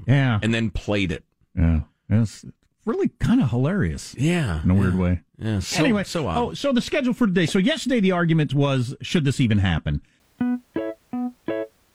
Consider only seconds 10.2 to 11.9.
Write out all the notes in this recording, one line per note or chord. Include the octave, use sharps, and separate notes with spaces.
B3
E4 A4 C#5 E5
B3
E4 A4 C#5 E5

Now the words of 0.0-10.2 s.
Yeah. and then played it. yeah, it's really kind of hilarious. Yeah, in a weird way. Yeah. So, anyway, so odd. oh, so the schedule for today. So yesterday the argument was should this even happen,